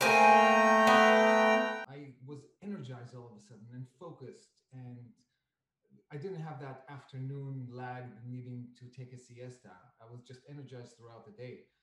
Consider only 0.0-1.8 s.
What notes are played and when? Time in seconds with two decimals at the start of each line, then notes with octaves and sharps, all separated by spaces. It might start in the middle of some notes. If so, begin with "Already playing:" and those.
0.01 A3 A#3 C4 G5 G#5 A#5
0.87 B3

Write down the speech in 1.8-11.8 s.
I was energized all of a sudden and focused, and I didn't have that afternoon lag needing to take a siesta. I was just energized throughout the day.